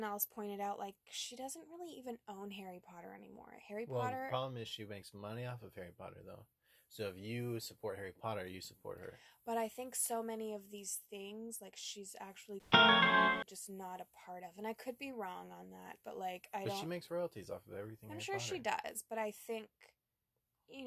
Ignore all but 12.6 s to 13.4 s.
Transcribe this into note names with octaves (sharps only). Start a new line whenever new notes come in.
F3 A3 C4 A#4
C#5
F#3 A3 C#4 C5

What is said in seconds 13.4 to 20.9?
just not a part of, and I could be wrong on that. But like, I but don't. she makes royalties off of everything. I'm Harry sure she does, but I think, you